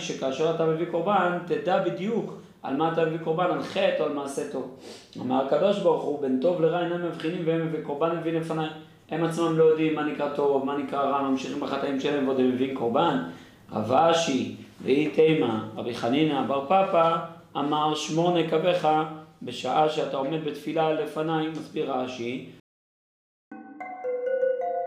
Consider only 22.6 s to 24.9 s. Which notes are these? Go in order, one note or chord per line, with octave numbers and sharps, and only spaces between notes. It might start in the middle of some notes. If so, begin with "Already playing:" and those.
C#4
F#5
B4
C5
C5
F5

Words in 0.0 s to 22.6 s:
שכאשר אתה מביא קורבן, תדע בדיוק על מה אתה מביא קורבן, על חטא או על מעשה טוב. אמר הקדוש ברוך הוא, בין טוב לרע אינם מבחינים והם מביא קורבן מביא לפניי. הם עצמם לא יודעים מה נקרא טוב, מה נקרא רע, ממשיכים בחטאים שלהם ועוד הם מביאים קורבן. רב אשי ואי תימה, רבי חנינא בר פפא, אמר שמור נקבך בשעה שאתה עומד בתפילה לפניי, מסביר רש"י,